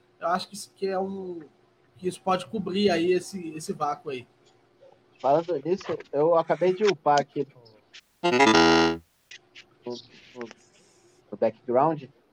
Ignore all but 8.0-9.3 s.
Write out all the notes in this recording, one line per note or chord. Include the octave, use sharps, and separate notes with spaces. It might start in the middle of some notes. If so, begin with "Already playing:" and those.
F3
B2
C#3
A2
E2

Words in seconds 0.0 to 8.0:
Eu acho que isso, que é um. que isso pode cobrir aí esse, esse vácuo aí. Falando nisso, eu acabei de upar aqui